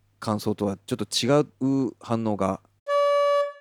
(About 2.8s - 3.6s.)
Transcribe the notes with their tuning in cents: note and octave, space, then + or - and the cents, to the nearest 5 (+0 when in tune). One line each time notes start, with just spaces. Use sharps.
D5 -40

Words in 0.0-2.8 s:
感想とはちょっと違う反応が